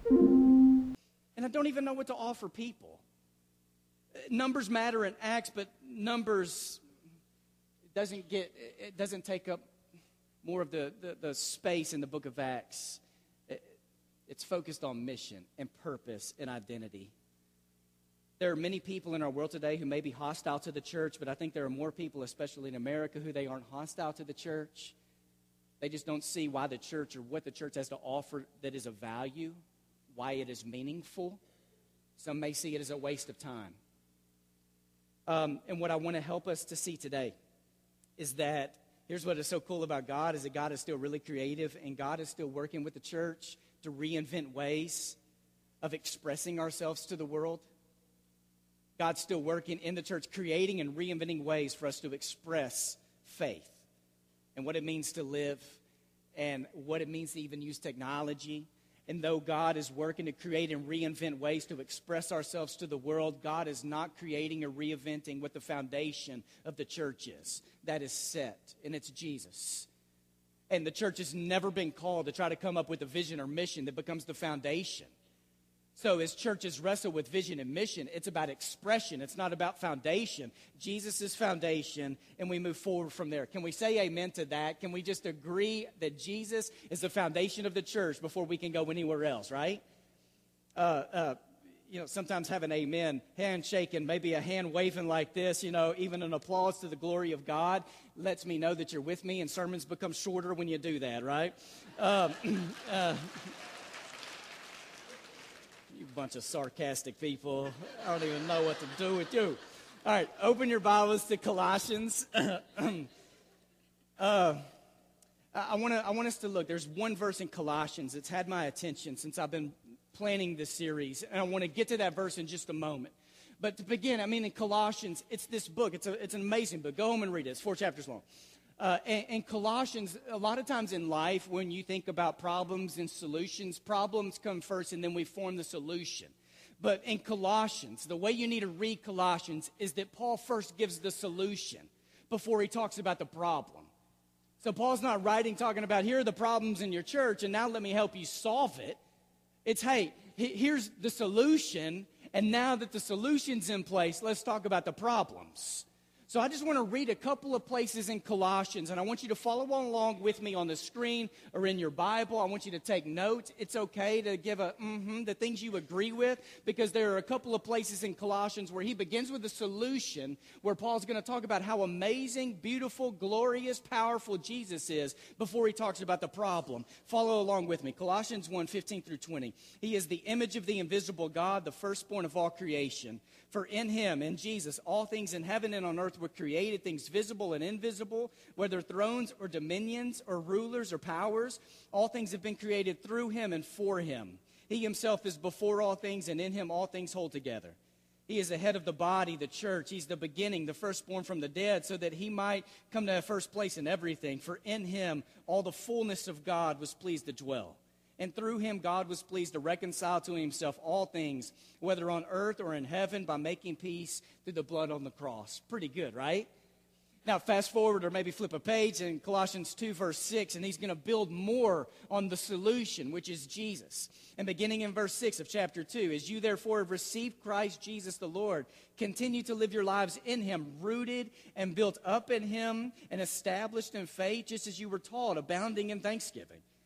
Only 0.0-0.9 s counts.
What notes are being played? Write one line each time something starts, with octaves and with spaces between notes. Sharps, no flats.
A#4
C4
F4
G#3
C4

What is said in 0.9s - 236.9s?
And I don't even know what to offer people. Uh, numbers matter in Acts, but numbers doesn't get, it doesn't take up more of the, the, the space in the book of Acts. It's focused on mission and purpose and identity. There are many people in our world today who may be hostile to the church, but I think there are more people, especially in America, who they aren't hostile to the church. They just don't see why the church or what the church has to offer that is of value, why it is meaningful. Some may see it as a waste of time. Um, and what I want to help us to see today is that here's what is so cool about God is that God is still really creative and God is still working with the church to reinvent ways of expressing ourselves to the world. God's still working in the church, creating and reinventing ways for us to express faith and what it means to live and what it means to even use technology. And though God is working to create and reinvent ways to express ourselves to the world, God is not creating or reinventing what the foundation of the church is. That is set, and it's Jesus. And the church has never been called to try to come up with a vision or mission that becomes the foundation. So, as churches wrestle with vision and mission, it's about expression. It's not about foundation. Jesus is foundation, and we move forward from there. Can we say amen to that? Can we just agree that Jesus is the foundation of the church before we can go anywhere else, right? Uh, uh, you know, sometimes have an amen, handshaking, maybe a hand waving like this, you know, even an applause to the glory of God lets me know that you're with me, and sermons become shorter when you do that, right? Um, uh, you bunch of sarcastic people. I don't even know what to do with you. All right, open your Bibles to Colossians. uh, I want, to, I want us to look. There's one verse in Colossians that's had my attention since I've been planning this series. And I want to get to that verse in just a moment. But to begin, I mean, in Colossians, it's this book. It's, a, it's an amazing book. Go home and read it. It's four chapters long. Uh, and, and, Colossians, a lot of times in life, when you think about problems and solutions, problems come first and then we form the solution. But in Colossians, the way you need to read Colossians is that Paul first gives the solution before he talks about the problem. So Paul's not writing talking about here are the problems in your church and now let me help you solve it. It's, hey, here's the solution, and now that the solution's in place, let's talk about the problems. So I just want to read a couple of places in Colossians, and I want you to follow along with me on the screen or in your Bible. I want you to take notes. It's okay to give a mm-hmm, the things you agree with, because there are a couple of places in Colossians where he begins with a solution, where Paul's going to talk about how amazing, beautiful, glorious, powerful Jesus is before he talks about the problem. Follow along with me. Colossians 1 15 through 20. He is the image of the invisible God, the firstborn of all creation. For in him, in Jesus, all things in heaven and on earth were created, things visible and invisible, whether thrones or dominions or rulers or powers. All things have been created through him and for him. He himself is before all things, and in him all things hold together. He is the head of the body, the church. He's the beginning, the firstborn from the dead, so that he might come to first place in everything. For in him all the fullness of God was pleased to dwell and through him God was pleased to reconcile to himself all things, whether on earth or in heaven, by making peace through the blood on the cross. Pretty good, right? Now, fast forward or maybe flip a page in Colossians 2, verse 6, and he's going to build more on the solution, which is Jesus. And beginning in verse 6 of chapter 2, as you therefore have received Christ Jesus the Lord, continue to live your lives in him, rooted and built up in him, and established in faith, just as you were taught, abounding in thanksgiving.